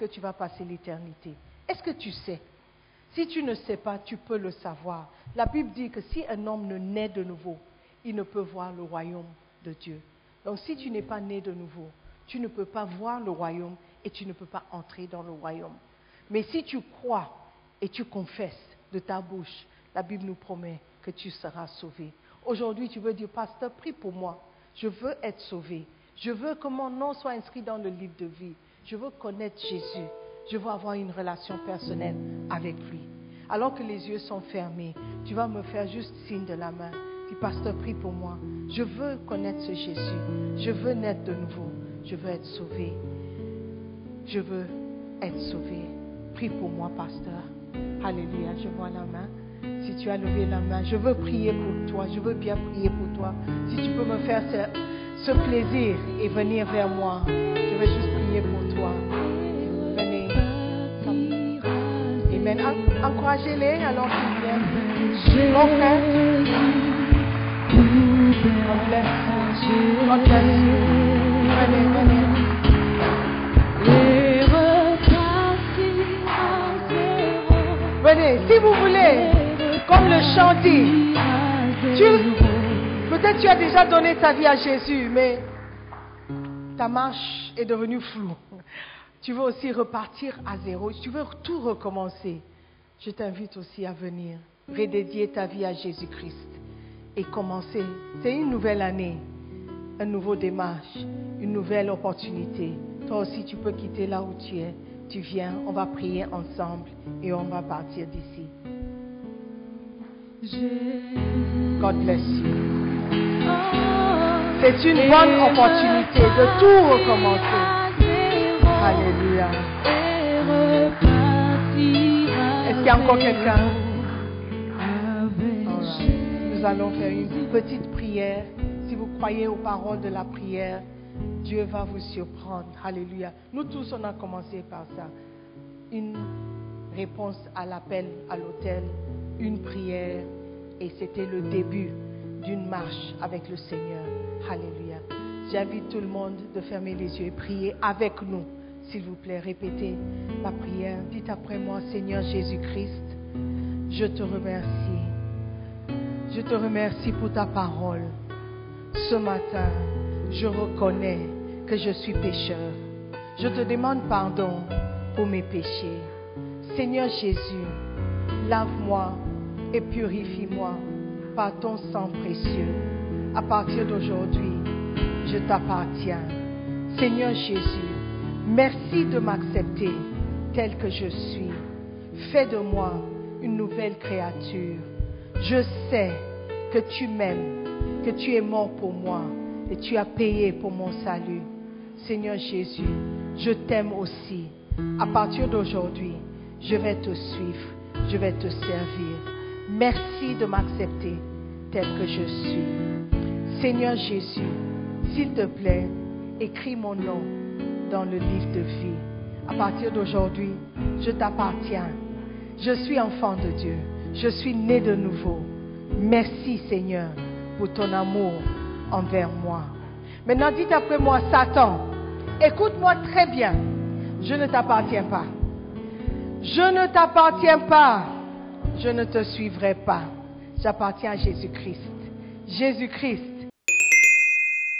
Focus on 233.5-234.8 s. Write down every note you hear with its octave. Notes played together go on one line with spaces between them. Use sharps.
D#7
E7
C7
D#7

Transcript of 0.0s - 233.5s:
que tu vas passer l'éternité? Est-ce que tu sais? Si tu ne sais pas, tu peux le savoir. La Bible dit que si un homme ne naît de nouveau, il ne peut voir le royaume de Dieu. Donc si tu n'es pas né de nouveau, tu ne peux pas voir le royaume et tu ne peux pas entrer dans le royaume. Mais si tu crois et tu confesses de ta bouche, la Bible nous promet que tu seras sauvé. Aujourd'hui, tu veux dire, pasteur, prie pour moi. Je veux être sauvé. Je veux que mon nom soit inscrit dans le livre de vie. Je veux connaître Jésus. Je veux avoir une relation personnelle avec lui. Alors que les yeux sont fermés, tu vas me faire juste signe de la main. Dis, pasteur, prie pour moi. Je veux connaître ce Jésus. Je veux naître de nouveau. Je veux être sauvé. Je veux être sauvé. Prie pour moi, pasteur. Alléluia, je vois la main. Si tu as levé la main, je veux prier pour toi. Je veux bien prier pour toi. Si tu peux me faire ce, ce plaisir et venir vers moi, je veux juste prier pour toi. Venez. Amen. En- Encouragez-les alors qu'ils viennent. Mon frère. Venez, si vous voulez, comme le chant dit, peut-être tu as déjà donné ta vie à Jésus, mais ta marche est devenue floue. Tu veux aussi repartir à zéro, tu veux tout recommencer. Je t'invite aussi à venir redédier ta vie à Jésus-Christ et commencer. C'est une nouvelle année, un nouveau démarche, une nouvelle opportunité. Toi aussi, tu peux quitter là où tu es. Tu viens, on va prier ensemble et on va partir d'ici. God bless you. C'est une bonne opportunité de tout recommencer. Alléluia. Est-ce qu'il y a encore quelqu'un? Nous allons faire une petite prière. Si vous croyez aux paroles de la prière, Dieu va vous surprendre. Alléluia. Nous tous, on a commencé par ça. Une réponse à l'appel à l'autel, une prière, et c'était le début d'une marche avec le Seigneur. Alléluia. J'invite tout le monde de fermer les yeux et prier avec nous. S'il vous plaît, répétez la prière. Dites après moi, Seigneur Jésus-Christ, je te remercie. Je te remercie pour ta parole. Ce matin, je reconnais que je suis pécheur. Je te demande pardon pour mes péchés. Seigneur Jésus, lave-moi et purifie-moi par ton sang précieux. À partir d'aujourd'hui, je t'appartiens. Seigneur Jésus, merci de m'accepter tel que je suis. Fais de moi une nouvelle créature. Je sais que tu m'aimes, tu es mort pour moi et tu as payé pour mon salut. Seigneur Jésus, je t'aime aussi. À partir d'aujourd'hui, je vais te suivre, je vais te servir. Merci de m'accepter tel que je suis. Seigneur Jésus, s'il te plaît, écris mon nom dans le livre de vie. À partir d'aujourd'hui, je t'appartiens. Je suis enfant de Dieu. Je suis né de nouveau. Merci Seigneur pour ton amour envers moi. Maintenant, dites après moi, Satan, écoute-moi très bien. Je ne t'appartiens pas. Je ne t'appartiens pas. Je ne te suivrai pas. J'appartiens à Jésus-Christ. Jésus-Christ